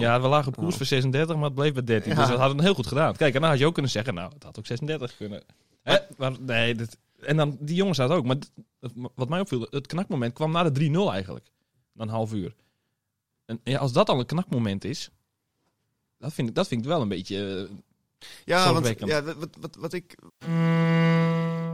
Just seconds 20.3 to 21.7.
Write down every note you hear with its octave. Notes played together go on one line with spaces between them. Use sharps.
E3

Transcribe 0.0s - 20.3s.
Ja, we lagen op koers Oh. voor 36, maar het bleef bij 13. Ja. Dus dat hadden we heel goed gedaan. Kijk, en dan had je ook kunnen zeggen, nou, het had ook 36 kunnen. Hè? Maar nee, dit, en dan die jongens hadden ook. Maar wat mij opviel, het knakmoment kwam na de 3-0 eigenlijk. Na een half uur. En ja, als dat al een knakmoment is, dat vind ik, dat vind ik wel een beetje... eh, Ja, want ja, wat, wat, wat, ik,